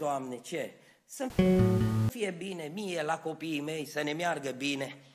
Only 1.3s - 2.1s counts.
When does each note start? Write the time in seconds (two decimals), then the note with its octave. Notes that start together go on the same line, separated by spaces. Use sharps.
1.39 F#3
1.59 A2
1.81 A2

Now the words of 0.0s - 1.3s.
Doamne, ce? Să-mi